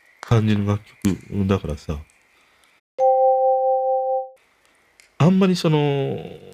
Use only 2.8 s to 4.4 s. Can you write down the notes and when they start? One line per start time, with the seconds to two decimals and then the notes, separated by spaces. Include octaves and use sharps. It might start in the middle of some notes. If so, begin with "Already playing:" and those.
2.99 C5 G5